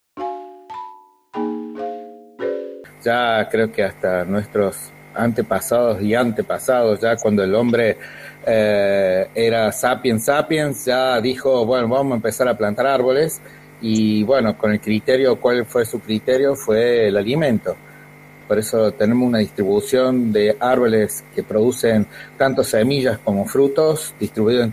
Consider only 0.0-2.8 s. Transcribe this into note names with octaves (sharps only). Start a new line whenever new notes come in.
D4 F#4 F5 G#5
A5 B5
A#3 D#4 G#4 G5 B5
D4 G#4 C5 F5
C#4 F#4 G#4 B4 C5 D5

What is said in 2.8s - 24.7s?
ya creo que hasta nuestros antepasados y antepasados, ya cuando el hombre eh, era sapiens sapiens, ya dijo, bueno, vamos a empezar a plantar árboles y bueno, con el criterio, ¿cuál fue su criterio? Fue el alimento. Por eso tenemos una distribución de árboles que producen tanto semillas como frutos distribuidos en